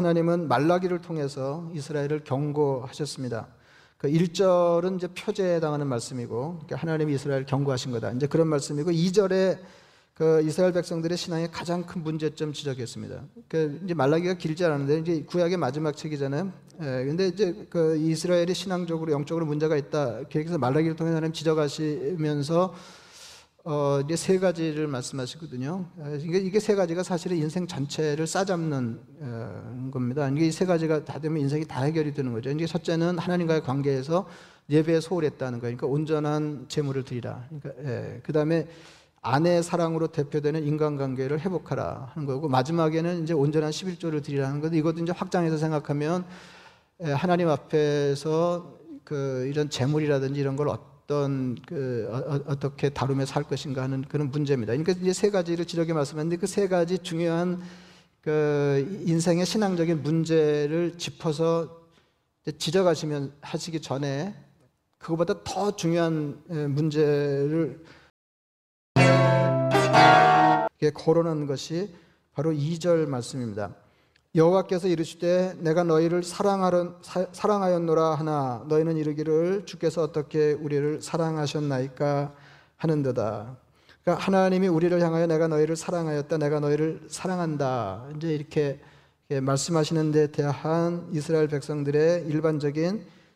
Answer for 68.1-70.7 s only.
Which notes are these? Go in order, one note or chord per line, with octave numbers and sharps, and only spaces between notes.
C3 F3 A3 E4 C#5
F#2 D#4 G4
D#2 A#2 A3 D#4 A#4 F#5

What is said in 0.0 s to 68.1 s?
하나님은 말라기를 통해서 이스라엘을 경고하셨습니다. 그 1절은 이제 표제에 해당하는 말씀이고 그러니까 하나님이 이스라엘 경고하신 거다. 이제 그런 말씀이고 2절에 그 이스라엘 백성들의 신앙의 가장 큰 문제점 지적했습니다. 그 이제 말라기가 길지 않은데 이제 구약의 마지막 책이잖아요. 예, 근데 이제 그 이스라엘이 신앙적으로 영적으로 문제가 있다. 계획해서 말라기를 통해 하나님 지적하시면서 어 이제 세 가지를 말씀하시거든요. 예, 이게 이게 세 가지가 사실은 인생 전체를 싸잡는 어, 겁니다. 이게 세 가지가 다 되면 인생이 다 해결이 되는 거죠. 이제 첫째는 하나님과의 관계에서 예배에 소홀했다는 거예요. 그러니까 온전한 제물을 드리라. 그러니까 예, 그 다음에 아내 사랑으로 대표되는 인간관계를 회복하라 하는 거고 마지막에는 이제 온전한 11조를 드리라는 건데 이것도 이제 확장해서 생각하면 하나님 앞에서 그 이런 재물이라든지 이런 걸 어떤 그 어, 떻게 다루며 살 것인가 하는 그런 문제입니다. 그러니까 이제 세 가지를 지적해 말씀했는데 그세 가지 중요한 그 인생의 신앙적인 문제를 짚어서 지적하시면 하시기 전에 그것보다 더 중요한 문제를